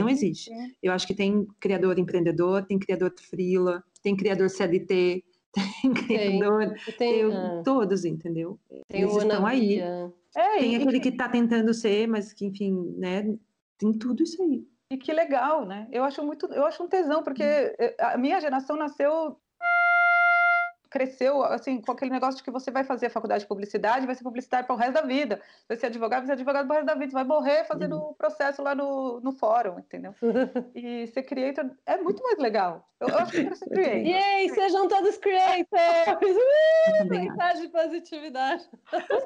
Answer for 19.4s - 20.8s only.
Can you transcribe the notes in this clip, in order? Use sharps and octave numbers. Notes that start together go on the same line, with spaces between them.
F5